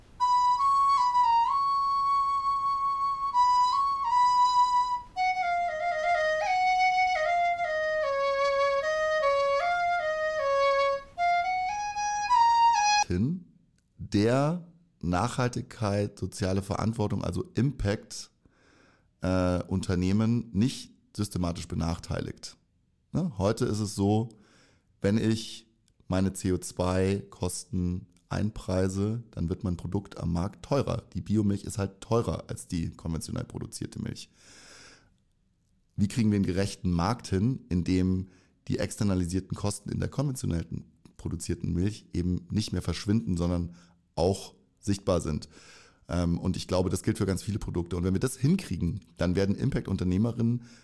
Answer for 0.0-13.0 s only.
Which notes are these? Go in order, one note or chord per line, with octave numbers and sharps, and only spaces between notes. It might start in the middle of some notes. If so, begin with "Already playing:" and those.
B5
C#6
B5
B5
A#5
C#6
B5
C#6
A#5
B5
F#5
F#5
F5
D#5
F5
D#5
F5
D#5
G#5
F#5
D#5
F5
F5
D#5
C#5
D#5
C#5
F5
D#5
C#5
F5
F#5
G#5
G#5
B5
A#5
G#5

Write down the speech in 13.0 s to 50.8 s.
hin, der Nachhaltigkeit, soziale Verantwortung, also Impact äh, Unternehmen nicht systematisch benachteiligt. Ne? Heute ist es so, wenn ich meine CO2-Kosten einpreise, dann wird mein Produkt am Markt teurer. Die Biomilch ist halt teurer als die konventionell produzierte Milch. Wie kriegen wir einen gerechten Markt hin, in dem die externalisierten Kosten in der konventionell produzierten Milch eben nicht mehr verschwinden, sondern auch sichtbar sind? Ähm, und ich glaube, das gilt für ganz viele Produkte. Und wenn wir das hinkriegen, dann werden Impact-Unternehmerinnen